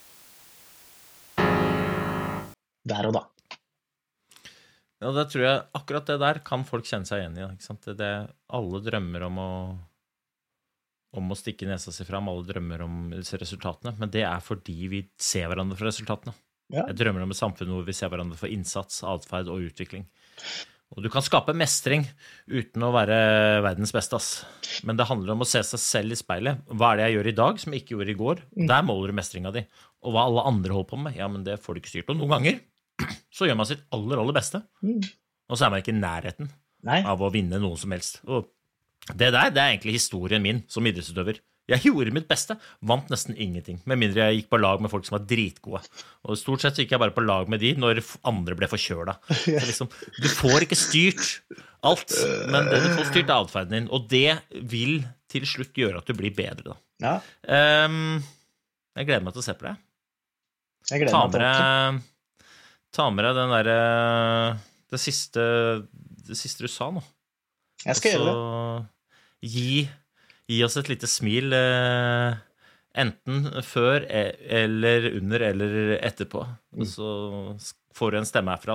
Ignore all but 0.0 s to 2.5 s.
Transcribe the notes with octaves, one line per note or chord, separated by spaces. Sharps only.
G#1 F2 F#3 G#4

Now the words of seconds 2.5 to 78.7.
der og da. Ja, det tror jeg Akkurat det der kan folk kjenne seg igjen i. Ikke sant? Det, det, alle drømmer om å om å stikke nesa si fram, alle drømmer om resultatene, men det er fordi vi ser hverandre for resultatene. Ja. Jeg drømmer om et samfunn hvor vi ser hverandre for innsats, atferd og utvikling. Og du kan skape mestring uten å være verdens beste, ass. Men det handler om å se seg selv i speilet. Hva er det jeg gjør i dag som jeg ikke gjorde i går? Der måler du mestringa di. Og hva alle andre holder på med, ja, men det får du ikke styrt på. Noen ganger så gjør man sitt aller, aller beste, og så er man ikke i nærheten Nei, av å vinne noen som helst. Og det der det er egentlig historien min som idrettsutøver. Jeg gjorde mitt beste. Vant nesten ingenting. Med mindre jeg gikk på lag med folk som var dritgode. Og stort sett så gikk jeg bare på lag med de når andre ble forkjøla. Liksom, du får ikke styrt alt, men det du får styrt, er atferden din. Og det vil til slutt gjøre at du blir bedre, da. Ja, Um, jeg gleder meg til å se på det. jeg gleder Ta meg med til det. ta med deg den derre det siste, det siste du sa nå. Jeg skal gjøre det. Gi, gi oss et lite smil, eh, enten før e- eller under eller etterpå. Mm. Og så får du en stemme herfra.